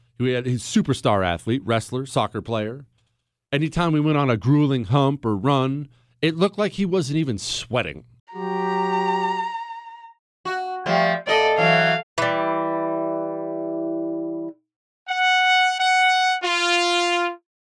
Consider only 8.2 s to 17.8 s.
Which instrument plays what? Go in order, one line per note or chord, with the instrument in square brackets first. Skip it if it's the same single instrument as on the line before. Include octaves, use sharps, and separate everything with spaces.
[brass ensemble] F#3 F#4 G4 [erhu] A#5
[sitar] F#4
F3 G3 A3
[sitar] A#2 D#5 [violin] A4 D5
[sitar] E3 F#3 [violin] F5
[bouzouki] E3 G3
[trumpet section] F#5
F#5
F4